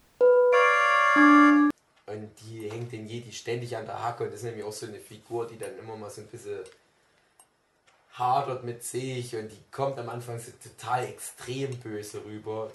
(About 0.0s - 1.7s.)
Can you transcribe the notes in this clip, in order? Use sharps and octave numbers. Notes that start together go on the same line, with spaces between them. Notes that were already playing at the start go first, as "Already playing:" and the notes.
B4
C#5 D5 F5 D7
D4 D6 G#6